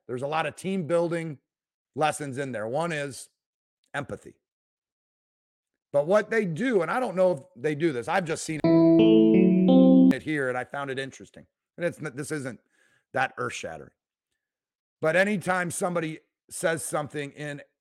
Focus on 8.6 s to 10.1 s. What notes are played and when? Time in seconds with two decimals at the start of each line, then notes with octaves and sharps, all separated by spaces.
8.64 E3 E4
8.99 A3
9.34 F#3
9.68 C4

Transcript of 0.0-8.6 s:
There's a lot of team building lessons in there. One is empathy. But what they do, and I don't know if they do this, I've just seen